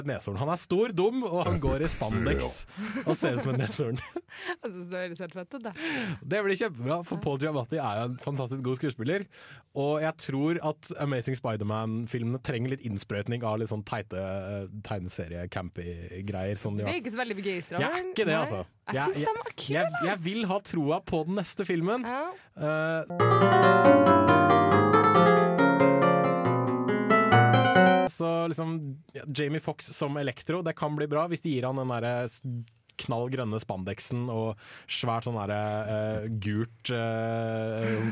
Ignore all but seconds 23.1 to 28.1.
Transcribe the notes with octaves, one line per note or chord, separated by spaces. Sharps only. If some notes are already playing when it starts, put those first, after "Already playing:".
Already playing: F3
A#2 G#4
G4
G3 F4
F#4
F#3 F4
G2 C#4
G2 E4
D#3 F4
A#3 G4
G#2 G#4
G#2 A4
A4
F3 G4
G#4
A3
C#3 A#4
C#3 C5
F3 D5
C4
B2
B2
G#3
A3 E5
A#2 F#5
C4 G5
F#5
F#3 F#5
G5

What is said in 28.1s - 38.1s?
så liksom Jamie Fox som Elektro, det kan bli bra hvis de gir han den derre knall grønne spandexen og svært sånn derre uh, gult uh,